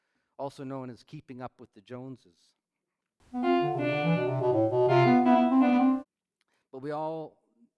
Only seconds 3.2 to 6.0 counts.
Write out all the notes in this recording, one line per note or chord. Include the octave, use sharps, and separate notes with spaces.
B3
C4 F4
D3
C3
B2 D4
C3
D3
E3
B2
C3
B2
A2
B2
C3 F4
B3
B3 E4
B3
C4
B3 D4
B3
C4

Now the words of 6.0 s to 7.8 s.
But we all